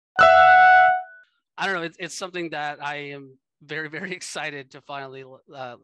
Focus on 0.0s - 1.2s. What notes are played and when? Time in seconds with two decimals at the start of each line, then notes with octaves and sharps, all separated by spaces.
0.19 E5 F#5 E6 F#6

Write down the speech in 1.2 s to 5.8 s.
i don't know it's, it's something that i am very very excited to finally uh,